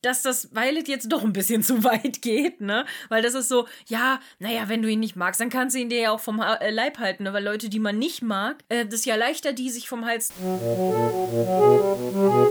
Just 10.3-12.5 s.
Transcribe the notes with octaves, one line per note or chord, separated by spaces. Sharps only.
F#3
A#2
F#3
A#2 A4
F#3
A#2
F#3
B2 G#4
G3
B2
G3
G4
B2 G#4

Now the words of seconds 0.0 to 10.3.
dass das Violet jetzt doch ein bisschen zu weit geht, ne? Weil das ist so, ja, naja, wenn du ihn nicht magst, dann kannst du ihn dir ja auch vom äh, Leib halten, ne? Weil Leute, die man nicht mag, äh, das ist ja leichter, die sich vom Hals